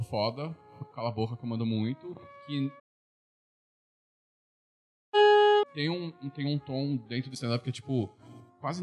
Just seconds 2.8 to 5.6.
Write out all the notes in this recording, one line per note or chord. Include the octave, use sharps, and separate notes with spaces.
G#4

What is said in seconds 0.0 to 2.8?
foda, cala a boca que eu mando muito. Que